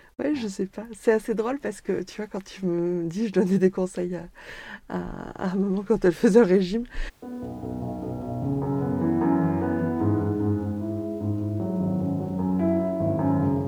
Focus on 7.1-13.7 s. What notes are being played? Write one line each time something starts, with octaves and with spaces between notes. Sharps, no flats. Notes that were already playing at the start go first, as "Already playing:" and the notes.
B3
B1
B1
B1
B1
B1
C#3
F#2
B3
E3
F#2
E3
B3
E3
G#2
G#2
G#2
G#2
E4
G#3
G#2
E4
F#3
G#1
F#2
F#3
F#2
E4
E4
G#1
F#2
C#3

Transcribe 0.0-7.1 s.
Ouais, je sais pas. C'est assez drôle parce que tu vois, quand tu me dis, je donnais des conseils à, à, un moment quand elle faisait un régime,